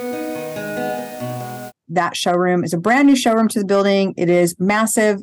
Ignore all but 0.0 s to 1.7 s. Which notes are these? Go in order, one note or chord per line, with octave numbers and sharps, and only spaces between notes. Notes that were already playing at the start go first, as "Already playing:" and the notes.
Already playing: B3
D#4
D#3
G#3
B3
D#4
B2
G#3